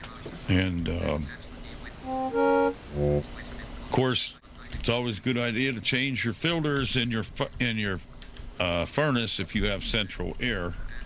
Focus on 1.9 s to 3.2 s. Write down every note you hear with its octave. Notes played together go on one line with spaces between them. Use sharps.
C4
C#4 A#4
D2